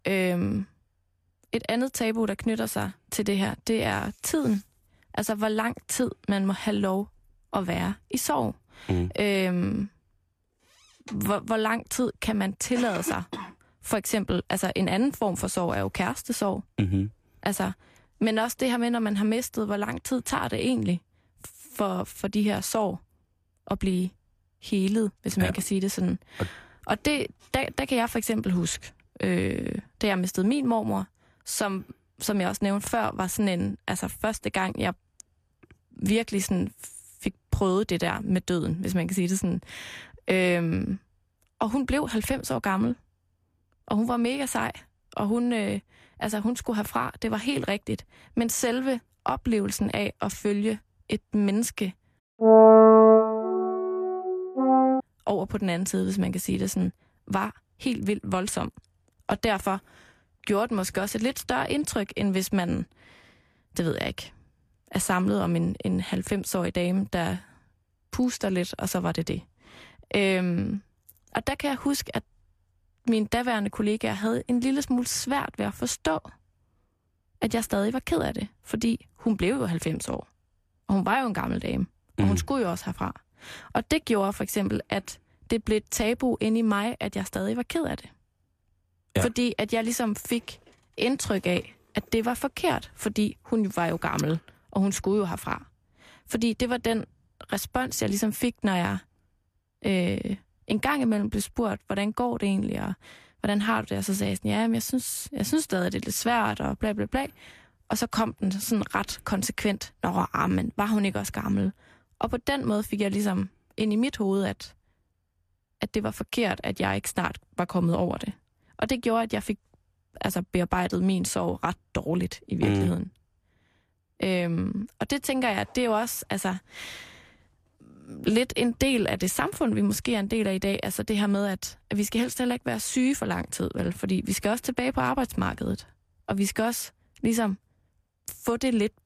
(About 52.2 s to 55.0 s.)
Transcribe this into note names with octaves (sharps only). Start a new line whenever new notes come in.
A3
F#4
C4